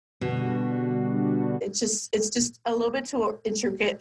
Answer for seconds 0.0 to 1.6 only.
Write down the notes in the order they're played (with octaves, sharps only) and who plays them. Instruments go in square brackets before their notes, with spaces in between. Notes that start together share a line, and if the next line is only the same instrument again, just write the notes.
[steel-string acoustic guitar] B2 [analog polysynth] D3 G3 D4 F#4
[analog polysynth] D3 G3 D4 F#4